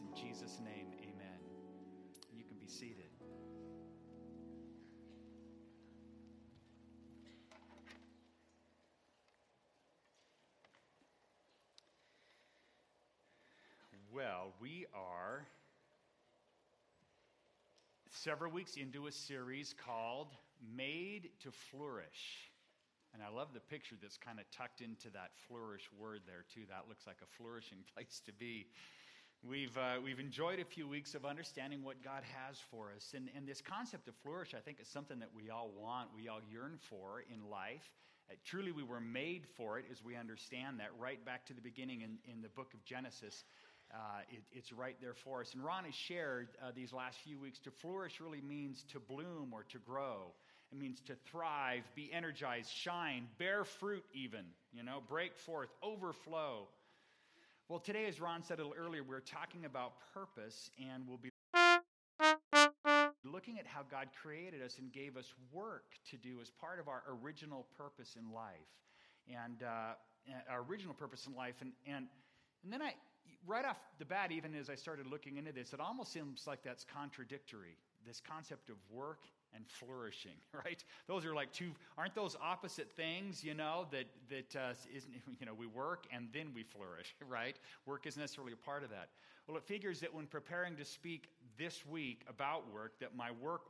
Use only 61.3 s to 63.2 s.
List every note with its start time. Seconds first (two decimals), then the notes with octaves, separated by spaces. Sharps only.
61.54 F4
62.21 D#4
62.54 D4
62.86 D4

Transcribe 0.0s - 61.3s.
In Jesus' name, amen. You can be seated. Well, we are several weeks into a series called Made to Flourish. And I love the picture that's kind of tucked into that flourish word there, too. That looks like a flourishing place to be. We've, uh, we've enjoyed a few weeks of understanding what God has for us. And, and this concept of flourish, I think, is something that we all want, we all yearn for in life. Uh, truly, we were made for it as we understand that right back to the beginning in, in the book of Genesis. Uh, it, it's right there for us. And Ron has shared uh, these last few weeks to flourish really means to bloom or to grow. It means to thrive, be energized, shine, bear fruit, even, you know, break forth, overflow. Well, today, as Ron said a little earlier, we're talking about purpose, and we'll be